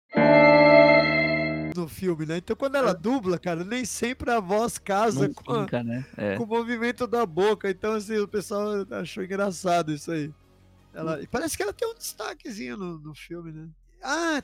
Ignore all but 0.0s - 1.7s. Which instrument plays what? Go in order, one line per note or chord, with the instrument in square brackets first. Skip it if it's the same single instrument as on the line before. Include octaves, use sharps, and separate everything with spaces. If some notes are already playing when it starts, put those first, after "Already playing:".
[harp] D#2 [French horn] D4 [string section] E5 C7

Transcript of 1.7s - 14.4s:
no filme, né? Então quando ela dubla, cara, nem sempre a voz casa Não com, a- né? É. com o movimento da boca. Então, assim, o pessoal achou engraçado isso aí. Ela, e parece que ela tem um destaquezinho no, no filme, né? Ah,